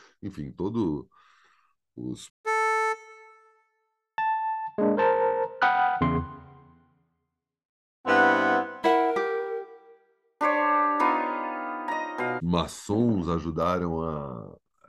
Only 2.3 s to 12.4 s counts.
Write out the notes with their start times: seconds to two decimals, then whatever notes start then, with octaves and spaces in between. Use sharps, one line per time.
2.46 A4
4.18 A5
4.78 G#3 A#3 D4
4.97 A#4 C5 A5 A#5
5.62 F#5 G5 B5 D#6 F6 F#6
6.01 E2 C#3 C6
8.06 G2 B3 C4 E4 F#5
8.84 E4 A#4 F#5
9.16 G4
10.41 D4 G4 C5 C#5
11.00 B3 D#4 F4
11.88 D#5 A#5
12.18 B2 F5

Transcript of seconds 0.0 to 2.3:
Enfim todo os